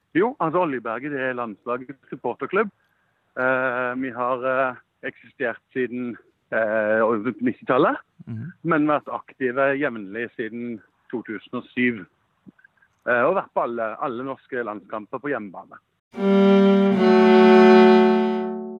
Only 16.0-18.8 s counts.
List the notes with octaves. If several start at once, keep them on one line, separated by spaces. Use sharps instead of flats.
G3 A#3
F#3 A3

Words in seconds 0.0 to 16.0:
Jo, altså Oljeberget det er landslagets supporterklubb. Eh, vi har eh, eksistert siden eh, 90-tallet, Mhm. men vært aktive jevnlig siden 2007. Eh, og vært på alle, alle norske landskamper på hjemmebane.